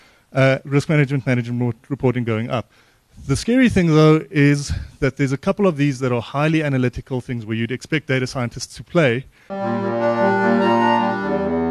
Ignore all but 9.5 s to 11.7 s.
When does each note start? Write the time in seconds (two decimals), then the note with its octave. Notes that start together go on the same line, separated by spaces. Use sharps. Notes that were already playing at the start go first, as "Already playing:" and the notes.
Already playing: G3
9.61 A#2
9.80 A#2
10.00 D4
10.20 G3
10.40 A#2
10.60 A#2 A#5
10.79 D4
10.99 G3
11.20 E2
11.39 E2